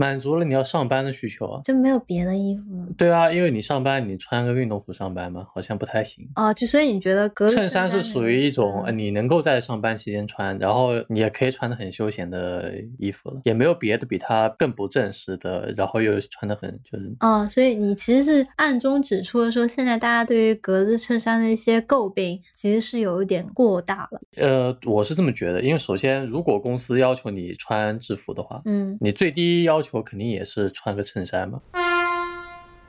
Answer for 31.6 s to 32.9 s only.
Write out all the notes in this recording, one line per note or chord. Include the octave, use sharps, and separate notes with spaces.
F4